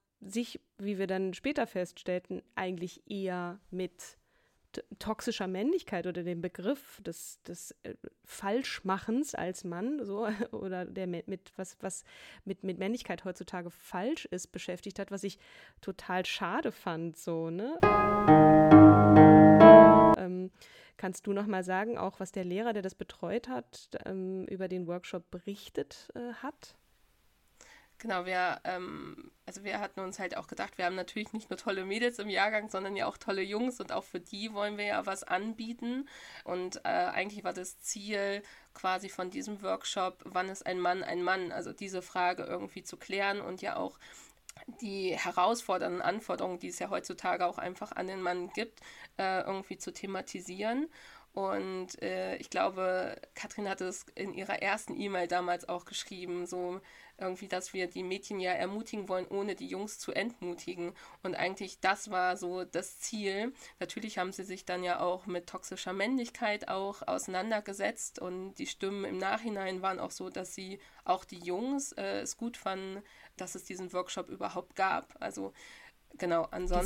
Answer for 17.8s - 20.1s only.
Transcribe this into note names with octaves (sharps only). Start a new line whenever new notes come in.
G#3 G#4
D#3
G#2
D#3
A3 E4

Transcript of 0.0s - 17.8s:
sich, wie wir dann später feststellten, eigentlich eher mit toxischer Männlichkeit oder dem Begriff des, des äh, Falschmachens als Mann so oder der mit was was mit mit Männlichkeit heutzutage falsch ist beschäftigt hat was ich total schade fand so ne?